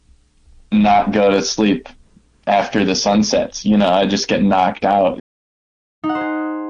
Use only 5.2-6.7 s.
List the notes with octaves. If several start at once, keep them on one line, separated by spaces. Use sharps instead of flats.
D#4
F#5
C5
G#4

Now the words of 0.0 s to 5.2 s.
not go to sleep after the sun sets. You know, I just get knocked out.